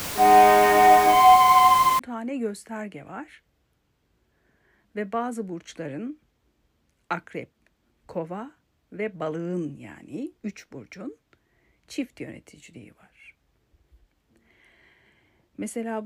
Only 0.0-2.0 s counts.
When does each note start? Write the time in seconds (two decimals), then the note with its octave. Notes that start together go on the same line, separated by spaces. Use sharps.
0.18 G#3 D#4 F#5
1.10 C6